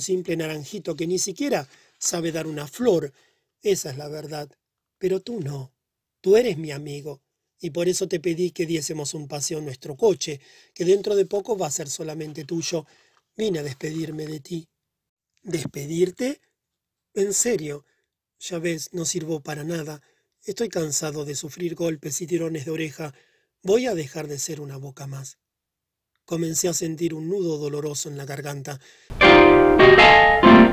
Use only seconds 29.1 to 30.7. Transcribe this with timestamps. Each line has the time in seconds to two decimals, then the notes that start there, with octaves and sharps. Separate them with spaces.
29.21 D#4 F4 G4 C5 D5
29.79 F#4 G4 D#5
29.98 A4 D#5 F5 G#5 A5
30.43 G3 A3 A#3 C4 F4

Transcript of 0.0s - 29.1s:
simple naranjito que ni siquiera sabe dar una flor, esa es la verdad. Pero tú no, tú eres mi amigo, y por eso te pedí que diésemos un paseo en nuestro coche, que dentro de poco va a ser solamente tuyo. Vine a despedirme de ti. ¿Despedirte? En serio. Ya ves, no sirvo para nada. Estoy cansado de sufrir golpes y tirones de oreja. Voy a dejar de ser una boca más. Comencé a sentir un nudo doloroso en la garganta.